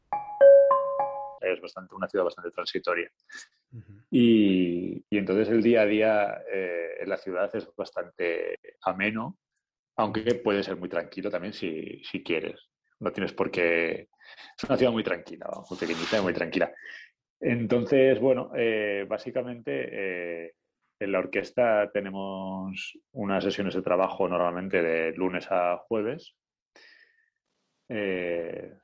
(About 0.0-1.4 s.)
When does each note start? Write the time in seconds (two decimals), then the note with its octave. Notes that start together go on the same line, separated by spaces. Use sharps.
0.13 G#5
0.41 C#5
0.71 C6
0.99 G#5